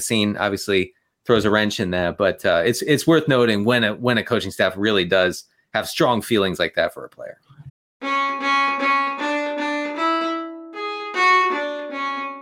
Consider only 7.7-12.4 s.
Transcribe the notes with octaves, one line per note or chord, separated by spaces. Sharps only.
C#4
C#4
C#4
D4
D4
E4
G#4
F#4
D4
C#4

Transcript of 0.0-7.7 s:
scene obviously throws a wrench in there, but uh, it's it's worth noting when a when a coaching staff really does have strong feelings like that for a player.